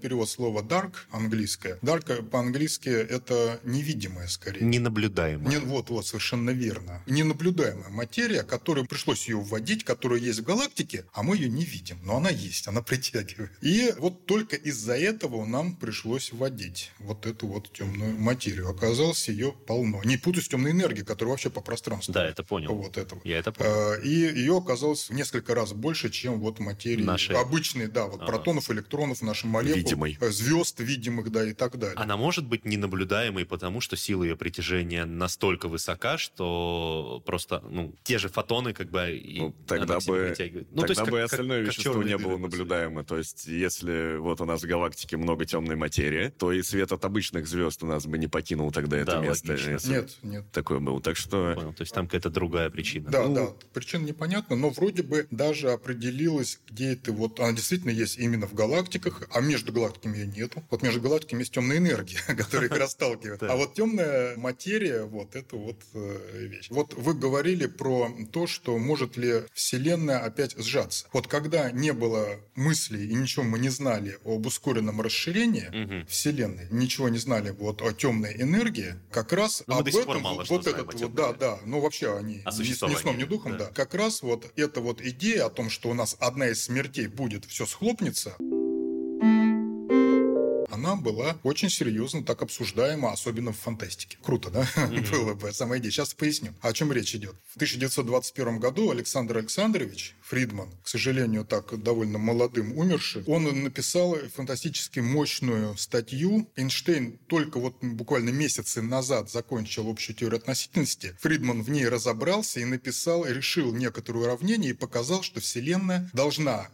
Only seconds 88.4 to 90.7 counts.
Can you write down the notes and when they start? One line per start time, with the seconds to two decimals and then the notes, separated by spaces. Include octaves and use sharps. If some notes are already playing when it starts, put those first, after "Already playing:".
Already playing: C4 E4
88.52 E4 G4
89.21 A3
89.89 C4 G4 A#4
90.13 A4 C5
90.36 A#4 D5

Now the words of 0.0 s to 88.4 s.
перевод слова dark английское. Dark по-английски это невидимое скорее. Ненаблюдаемое. Не, вот, вот, совершенно верно. Ненаблюдаемая материя, которую пришлось ее вводить, которая есть в галактике, а мы ее не видим. Но она есть, она притягивает. И вот только из-за этого нам пришлось вводить вот эту вот темную материю. Оказалось, ее полно. Не путать с темной энергией, которая вообще по пространству. Да, это понял. Вот этого. Я это понял. А, и ее оказалось в несколько раз больше, чем вот материи Нашей... обычной, да, вот ага. протонов, электронов, нашей молекул. Видимой. Э, звезд видимых, да, и так далее. Она может быть ненаблюдаемой, потому что сила ее притяжения настолько высока, что просто, ну, те же фотоны как бы ну, тогда бы, ну, тогда то есть, бы как, остальное как, вещество как не было наблюдаемо. То есть, если вот у нас в галактике много темной материи, то и свет от обычных звезд у нас бы не покинул тогда это да, место. Нет, нет. Такое было. Так что... Понял. То есть там какая-то другая причина. Да, ну... да. Причина непонятна, но вроде бы даже определилась, где это вот... Она действительно есть именно в галактиках, а между галактиками ее нету. Вот между галактиками есть темная энергия, которая их расталкивает. А вот темная материя, вот это вот э, вещь. Вот вы говорили про то, что может ли Вселенная опять сжаться. Вот когда не было мыслей и ничего мы не знали об ускоренном расширении угу. Вселенной, ничего не знали вот о темной энергии, как раз Но об этом мало вот этот вот, да, да, ну вообще они о ни, ни сном, ни духом, да. да. Как раз вот эта вот идея о том, что у нас одна из смертей будет, все схлопнется,